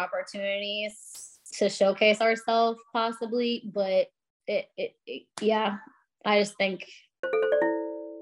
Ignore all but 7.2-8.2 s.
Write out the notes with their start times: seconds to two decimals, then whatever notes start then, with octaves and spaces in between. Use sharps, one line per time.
7.23 C5
7.33 A4
7.43 C5
7.52 D5
7.62 E4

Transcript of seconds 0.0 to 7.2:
opportunities to showcase ourselves possibly, but it, it, it yeah, I just think